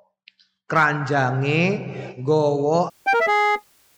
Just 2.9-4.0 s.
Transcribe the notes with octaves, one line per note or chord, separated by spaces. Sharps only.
G5
A#4
E5
G#4